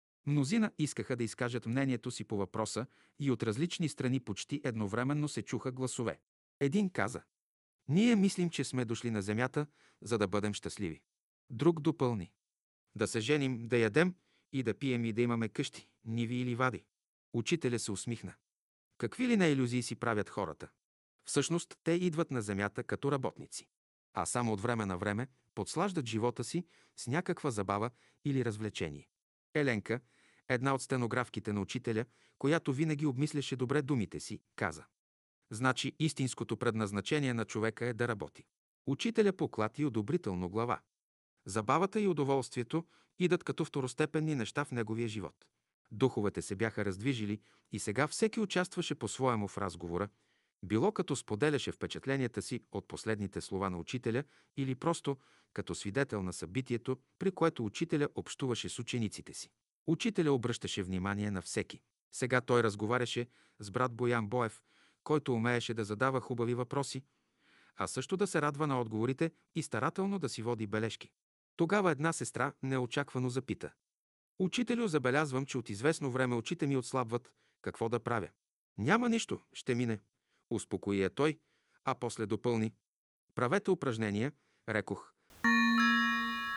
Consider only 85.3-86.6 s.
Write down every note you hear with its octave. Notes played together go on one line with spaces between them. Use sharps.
A#3 C#6 A6 A#6
E6 G#6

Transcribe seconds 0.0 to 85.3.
Мнозина искаха да изкажат мнението си по въпроса и от различни страни почти едновременно се чуха гласове. Един каза «Ние мислим, че сме дошли на земята, за да бъдем щастливи». Друг допълни «Да се женим, да ядем и да пием и да имаме къщи, ниви или вади». Учителя се усмихна. Какви ли не иллюзии си правят хората? Всъщност, те идват на земята като работници. А само от време на време подслаждат живота си с някаква забава или развлечение. Еленка, една от стенографките на учителя, която винаги обмисляше добре думите си, каза. Значи истинското предназначение на човека е да работи. Учителя поклати одобрително глава. Забавата и удоволствието идат като второстепенни неща в неговия живот. Духовете се бяха раздвижили и сега всеки участваше по-своему в разговора, било като споделяше впечатленията си от последните слова на учителя или просто като свидетел на събитието, при което учителя общуваше с учениците си. Учителя обръщаше внимание на всеки. Сега той разговаряше с брат Боян Боев, който умееше да задава хубави въпроси, а също да се радва на отговорите и старателно да си води бележки. Тогава една сестра неочаквано запита. Учителю, забелязвам, че от известно време очите ми отслабват. Какво да правя? Няма нищо, ще мине. Успокои я той, а после допълни. Правете упражнения, рекох,